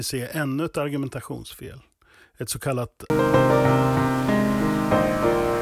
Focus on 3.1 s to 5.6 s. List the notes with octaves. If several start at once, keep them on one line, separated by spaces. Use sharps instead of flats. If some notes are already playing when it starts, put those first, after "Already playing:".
Already playing: C3 D#3 G#3 A#4
C5
C3 C5
A#4 D5
C3
C3
G#3
D#3
A#1 C5 D#5
A#2 A#4 D5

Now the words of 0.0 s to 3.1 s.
se ännu ett argumentationsfel. Ett så kallat